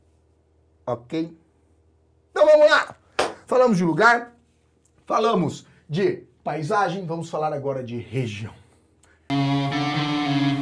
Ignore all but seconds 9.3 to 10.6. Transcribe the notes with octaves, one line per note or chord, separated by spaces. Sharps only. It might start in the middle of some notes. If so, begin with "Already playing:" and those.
Already playing: C#3
D3
D#3
D3
C#3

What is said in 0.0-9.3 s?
Ok? Então vamos lá! Falamos de lugar, falamos de paisagem, vamos falar agora de região.